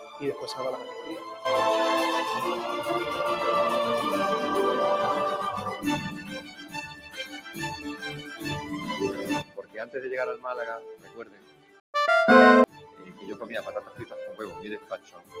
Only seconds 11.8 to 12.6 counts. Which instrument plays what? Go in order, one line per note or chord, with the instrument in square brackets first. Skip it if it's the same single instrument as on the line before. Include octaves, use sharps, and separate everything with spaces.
[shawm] D5
[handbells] E5 [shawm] F5
[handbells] A3 B3 A4 [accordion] C5 [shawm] F#5
[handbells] D#5